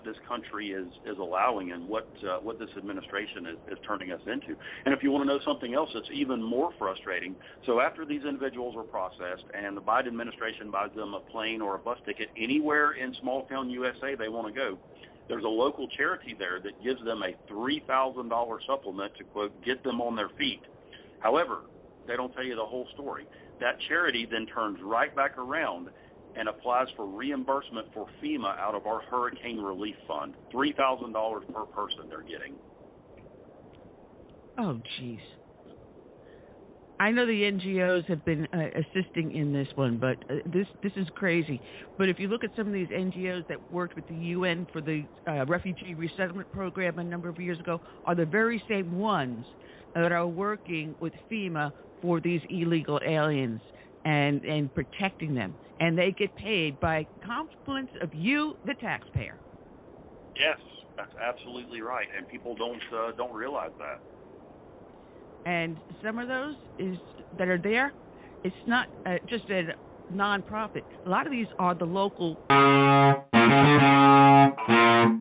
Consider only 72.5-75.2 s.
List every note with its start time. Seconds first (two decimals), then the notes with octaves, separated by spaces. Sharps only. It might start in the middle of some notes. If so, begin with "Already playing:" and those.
Already playing: C#3
73.34 A#2
73.49 C#3
73.63 D3
73.78 C#3
74.69 A#2